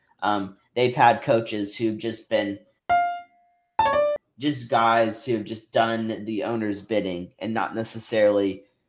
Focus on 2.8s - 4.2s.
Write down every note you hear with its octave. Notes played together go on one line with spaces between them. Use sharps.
F5
A5
C#5
D5